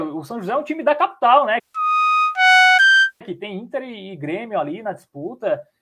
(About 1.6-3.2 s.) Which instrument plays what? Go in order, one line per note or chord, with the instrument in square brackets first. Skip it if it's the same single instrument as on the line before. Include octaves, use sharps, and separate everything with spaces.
[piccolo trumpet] D#6
F#5
G6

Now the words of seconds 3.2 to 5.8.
Que tem Inter e Grêmio ali na disputa.